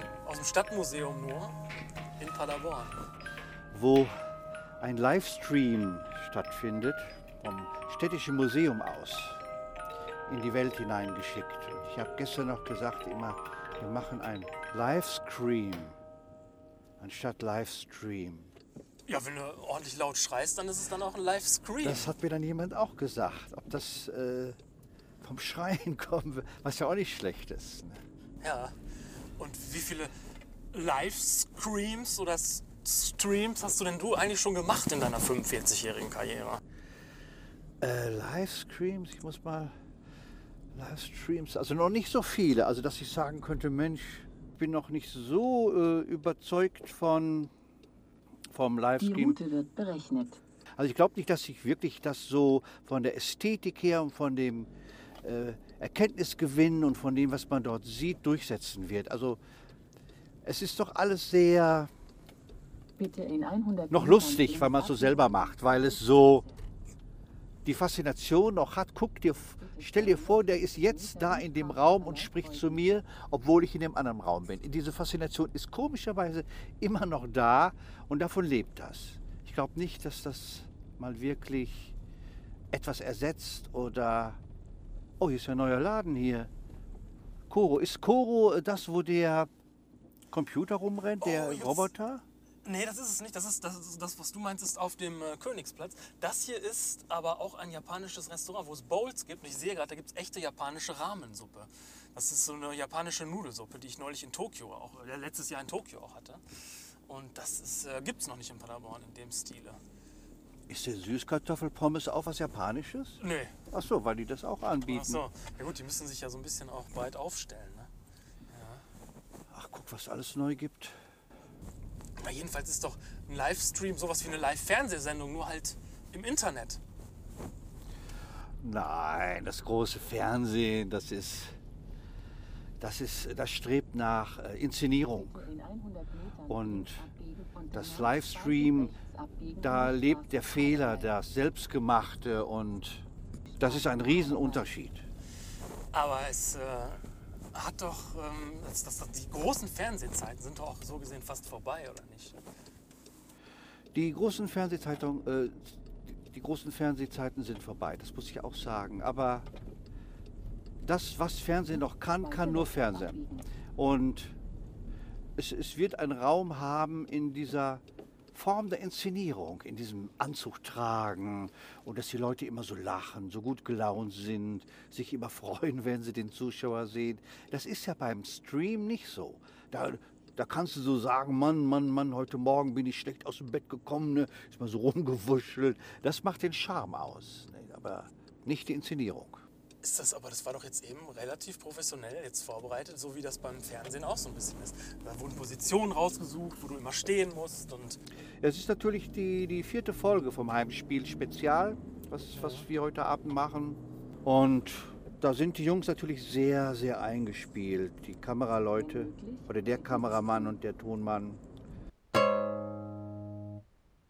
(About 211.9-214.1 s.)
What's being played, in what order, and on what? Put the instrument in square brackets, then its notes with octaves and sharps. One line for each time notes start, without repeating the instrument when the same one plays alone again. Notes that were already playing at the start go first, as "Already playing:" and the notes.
[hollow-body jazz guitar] G#2 C#5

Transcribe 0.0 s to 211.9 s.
aus dem Stadtmuseum nur in Paderborn. Wo ein Livestream stattfindet vom Städtischen Museum aus in die Welt hineingeschickt. Und ich habe gestern noch gesagt, immer, wir machen ein Livestream anstatt Livestream. Ja, wenn du ordentlich laut schreist, dann ist es dann auch ein Livescreen. Das hat mir dann jemand auch gesagt, ob das äh, vom Schreien kommen will, was ja auch nicht schlecht ist. Ne? Ja, und wie viele Livestreams oder Streams hast du denn du eigentlich schon gemacht in deiner 45-jährigen Karriere? Äh, Livestreams, ich muss mal Livestreams, also noch nicht so viele, also dass ich sagen könnte, Mensch, bin noch nicht so äh, überzeugt von vom Livestream. Die Route wird berechnet. Also ich glaube nicht, dass sich wirklich das so von der Ästhetik her und von dem äh, Erkenntnisgewinn und von dem, was man dort sieht, durchsetzen wird. Also es ist doch alles sehr noch lustig, weil man es so selber macht, weil es so die Faszination noch hat. Guck dir, stell dir vor, der ist jetzt da in dem Raum und spricht zu mir, obwohl ich in dem anderen Raum bin. Diese Faszination ist komischerweise immer noch da und davon lebt das. Ich glaube nicht, dass das mal wirklich etwas ersetzt oder oh, hier ist ja ein neuer Laden hier. Koro, ist Koro das, wo der Computer rumrennt, der oh, Roboter? Nee, das ist es nicht. Das ist das, ist das was du meinst, ist auf dem äh, Königsplatz. Das hier ist aber auch ein japanisches Restaurant, wo es Bowls gibt. Und ich sehe gerade, da gibt es echte japanische Ramensuppe. Das ist so eine japanische Nudelsuppe, die ich neulich in Tokio auch, äh, letztes Jahr in Tokio auch hatte. Und das äh, gibt es noch nicht in Paderborn in dem Stile. Ist der Süßkartoffelpommes auch was Japanisches? Nee. Ach so, weil die das auch anbieten. Ach so. Ja gut, die müssen sich ja so ein bisschen auch breit aufstellen. Ne? Ja. Ach, guck, was alles neu gibt. Na, jedenfalls ist doch ein Livestream sowas wie eine Live-Fernsehsendung, nur halt im Internet. Nein, das große Fernsehen, das ist, das ist, das strebt nach äh, Inszenierung. Und das Livestream, da lebt der Fehler, das Selbstgemachte und das ist ein Riesenunterschied. Aber es äh, hat doch, ähm, das, das, die großen Fernsehzeiten sind doch auch so gesehen fast vorbei, oder nicht? Die großen Fernsehzeitungen, äh, die großen Fernsehzeiten sind vorbei, das muss ich auch sagen. Aber das, was Fernsehen noch kann, kann nur Fernsehen. Und es, es wird einen Raum haben in dieser Form der Inszenierung, in diesem Anzug tragen und dass die Leute immer so lachen, so gut gelaunt sind, sich immer freuen, wenn sie den Zuschauer sehen. Das ist ja beim Stream nicht so. Da, da kannst du so sagen, Mann, Mann, Mann, heute Morgen bin ich schlecht aus dem Bett gekommen, ne? ist mal so rumgewuschelt. Das macht den Charme aus, ne? aber nicht die Inszenierung ist das aber, das war doch jetzt eben relativ professionell jetzt vorbereitet, so wie das beim Fernsehen auch so ein bisschen ist. Da wurden Positionen rausgesucht, wo du immer stehen musst. Und es ist natürlich die, die vierte Folge vom Heimspiel Spezial, was, was wir heute Abend machen. Und da sind die Jungs natürlich sehr, sehr eingespielt. Die Kameraleute oder der Kameramann und der Tonmann,